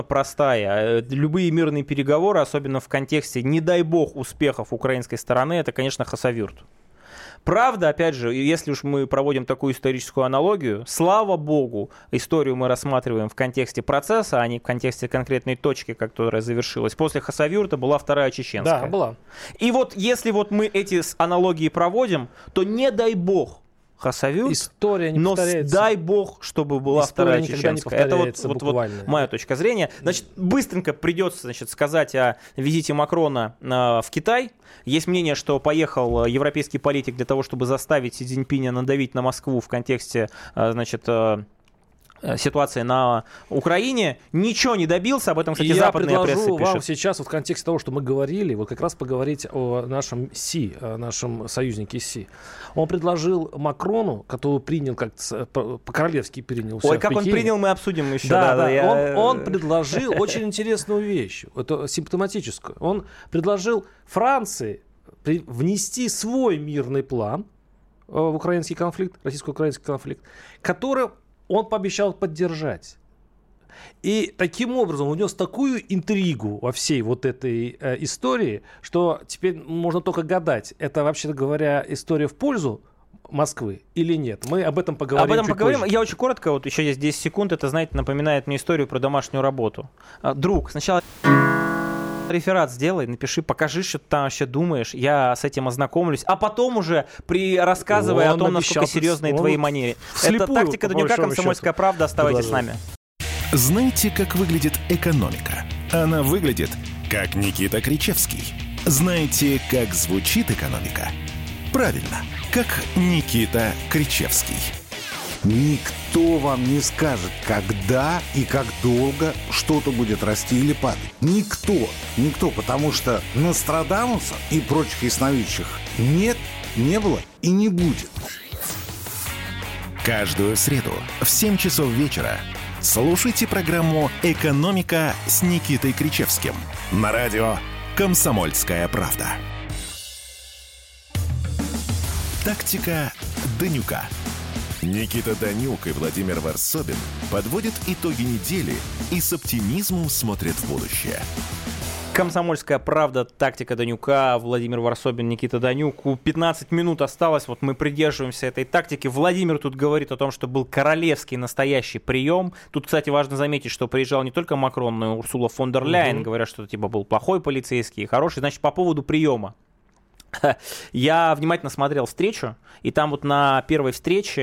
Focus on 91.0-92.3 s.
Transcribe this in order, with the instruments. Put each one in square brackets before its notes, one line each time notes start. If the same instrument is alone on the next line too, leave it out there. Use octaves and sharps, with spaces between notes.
[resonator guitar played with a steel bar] C#3 E3 G#3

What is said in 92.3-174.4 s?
реферат сделай, напиши, покажи, что ты там вообще думаешь, я с этим ознакомлюсь, а потом уже при рассказывай о том, насколько серьезные твои манеры. Это тактика большому «Комсомольская счету, правда». Оставайтесь с нами. Знаете, как выглядит экономика? Она выглядит, как Никита Кричевский. Знаете, как звучит экономика? Правильно, как Никита Кричевский. Никто вам не скажет, когда и как долго что-то будет расти или падать. Никто. Никто, потому что Нострадамуса и прочих ясновидящих нет, не было и не будет. Каждую среду в 7 часов вечера слушайте программу «Экономика» с Никитой Кричевским на радио «Комсомольская правда». Тактика Данюка. Никита Данюк и Владимир Варсобин подводят итоги недели и с оптимизмом смотрят в будущее. Комсомольская правда, тактика Данюка, Владимир Варсобин, Никита Данюк. У 15 минут осталось, вот мы придерживаемся этой тактики. Владимир тут говорит о том, что был королевский настоящий прием. Тут, кстати, важно заметить, что приезжал не только Макрон, но и Урсула фон дер Ляйен. Говорят, что это типа был плохой полицейский и хороший. Значит, по поводу приема. Я внимательно смотрел встречу, и там вот на первой встрече